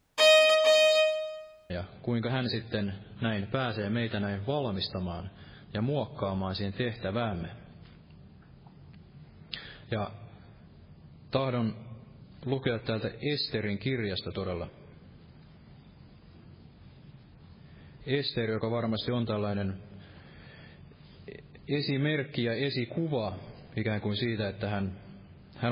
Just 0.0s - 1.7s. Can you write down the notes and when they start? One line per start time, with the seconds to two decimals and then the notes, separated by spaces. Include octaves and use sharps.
0.18 D#5
0.65 D#5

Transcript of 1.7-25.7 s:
ja kuinka hän sitten näin pääsee meitä näin valmistamaan ja muokkaamaan siihen tehtäväämme. Ja tahdon lukea täältä Esterin kirjasta todella Ester, joka varmasti on tällainen esimerkki ja esikuva ikään kuin siitä, että hän, hän